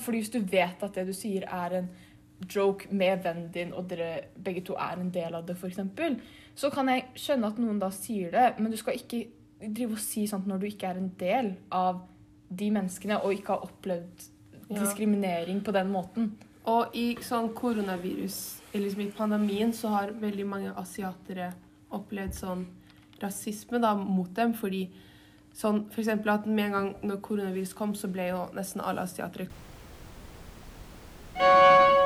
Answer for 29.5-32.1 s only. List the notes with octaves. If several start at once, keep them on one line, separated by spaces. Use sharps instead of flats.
C#5 F#5